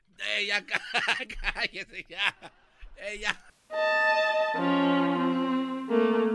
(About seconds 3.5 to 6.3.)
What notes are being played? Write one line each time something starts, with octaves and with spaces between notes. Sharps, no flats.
D#5 A5
F3 C#4
C4
A3 A#3